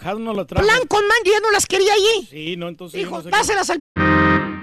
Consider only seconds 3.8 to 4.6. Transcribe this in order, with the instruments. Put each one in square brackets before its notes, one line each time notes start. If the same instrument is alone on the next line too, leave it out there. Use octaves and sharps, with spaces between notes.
[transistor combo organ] F2 D#3 G3 C4 D#4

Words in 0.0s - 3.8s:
Has no lo trajo. Plan con man, yo ya no las quería allí. Sí, no, entonces. no sé qué- dáselas al